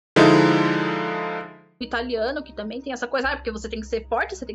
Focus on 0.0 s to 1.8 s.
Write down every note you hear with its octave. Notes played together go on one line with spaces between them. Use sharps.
D3 F3 G#3 D#4 E4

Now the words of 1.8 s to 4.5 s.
italiano, que também tem essa coisa, ah, porque você tem que ser forte, você tem